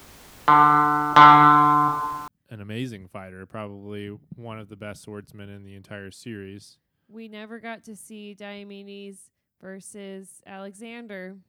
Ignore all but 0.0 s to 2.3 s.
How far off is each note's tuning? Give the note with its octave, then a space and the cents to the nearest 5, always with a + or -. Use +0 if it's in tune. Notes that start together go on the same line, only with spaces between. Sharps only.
D3 +15
D3 +10